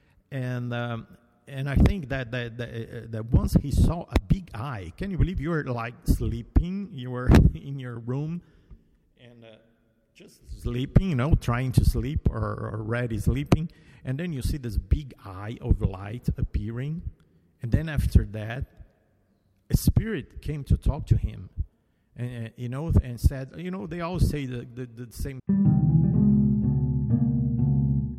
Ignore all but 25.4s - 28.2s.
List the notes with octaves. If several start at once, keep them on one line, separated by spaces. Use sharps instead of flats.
G3
C#2 B2 D#3
E3
G3
C#2 B2 G#3
C#2 B2
C#2 B2 A#3
C#2 B2